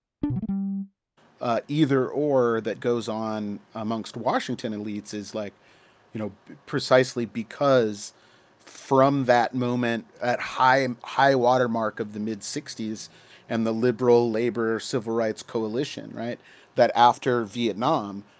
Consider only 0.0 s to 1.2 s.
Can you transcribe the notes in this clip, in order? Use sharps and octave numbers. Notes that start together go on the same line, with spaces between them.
D4
B2
F#3
A3
G3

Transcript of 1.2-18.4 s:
uh, either or that goes on amongst Washington elites is like, you know, precisely because from that moment at high high watermark of the mid 60s and the liberal labor civil rights coalition right that after vietnam